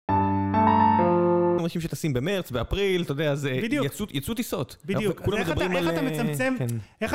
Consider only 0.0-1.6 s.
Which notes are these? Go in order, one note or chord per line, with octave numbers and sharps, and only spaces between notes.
G2 A5
A3 A5
A#5
A5
F3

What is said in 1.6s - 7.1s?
אנשים שטסים במרץ, באפריל, אתה יודע, זה... בדיוק. יצאו, יצאו טיסות. בדיוק. אז איך אתה, על... איך אתה מצמצם, כן. איך